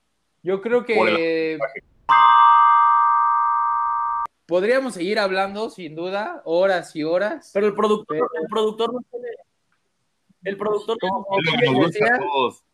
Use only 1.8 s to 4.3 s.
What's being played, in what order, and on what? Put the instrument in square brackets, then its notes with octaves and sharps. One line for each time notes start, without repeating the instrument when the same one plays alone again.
[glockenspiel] A#5 C6 D6 D#6 G6 C7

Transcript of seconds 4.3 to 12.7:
podríamos seguir hablando, sin duda, horas y horas. Pero el productor, Pero- el productor no tiene. El productor ¿Cómo? no- a todos.